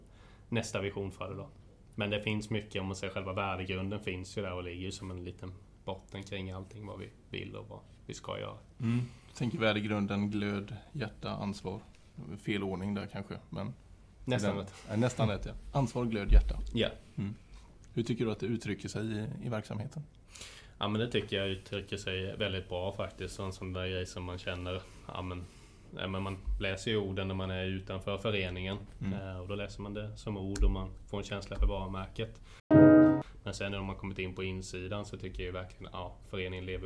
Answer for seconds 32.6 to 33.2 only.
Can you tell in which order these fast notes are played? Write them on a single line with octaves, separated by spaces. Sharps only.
D#4 C#3 B3